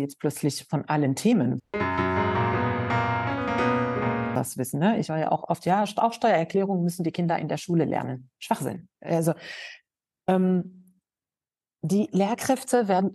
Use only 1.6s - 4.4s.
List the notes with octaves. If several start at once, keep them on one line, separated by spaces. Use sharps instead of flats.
G#3
F#2 F#3
F#2 F#3
G#2 G#3
A#2 A#3
B2 B3
A#2 A#3
C#4
B3
A#3
B2 B3
G#3
A#2 A#3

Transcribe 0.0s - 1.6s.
jetzt plötzlich von allen Themen